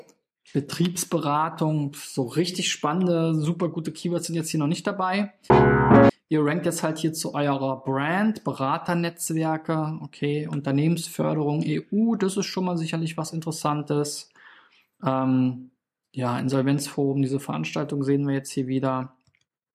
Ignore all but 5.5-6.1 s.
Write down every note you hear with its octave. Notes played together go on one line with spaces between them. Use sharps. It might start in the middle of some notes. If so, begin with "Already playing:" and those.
Already playing: C#2 B2 G#3
A#2 G#3 C#4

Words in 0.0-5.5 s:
Betriebsberatung, so richtig spannende, super gute Keywords sind jetzt hier noch nicht dabei.